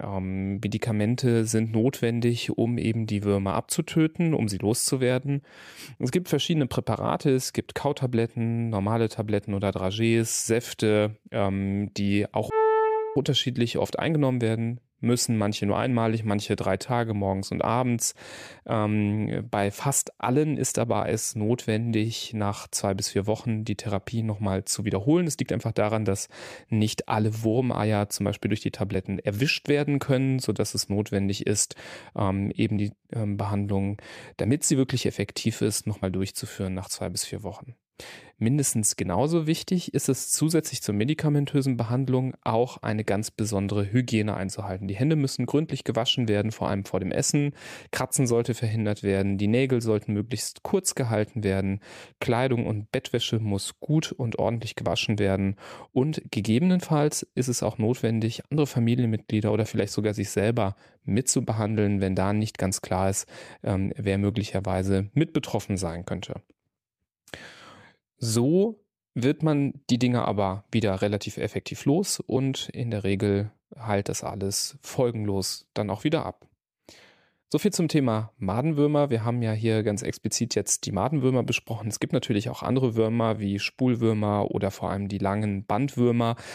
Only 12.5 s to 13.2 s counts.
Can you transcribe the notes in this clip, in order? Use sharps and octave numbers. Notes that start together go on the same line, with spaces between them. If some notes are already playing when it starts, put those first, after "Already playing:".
Already playing: A4